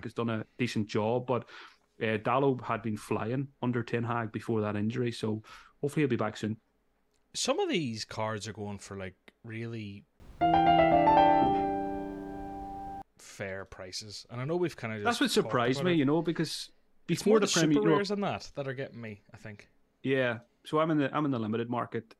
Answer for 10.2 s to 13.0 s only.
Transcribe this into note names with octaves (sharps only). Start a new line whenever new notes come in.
E3 F5
G5
E3 F5
E5
D4 F5
A5
D4 G5
G3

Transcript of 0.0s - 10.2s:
has done a decent job, but uh, Dalot had been flying under Ten Hag before that injury, so hopefully he'll be back soon. Some of these cards are going for like really